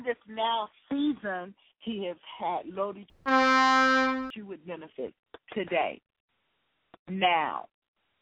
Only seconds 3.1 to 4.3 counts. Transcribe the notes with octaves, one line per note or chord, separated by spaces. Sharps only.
C4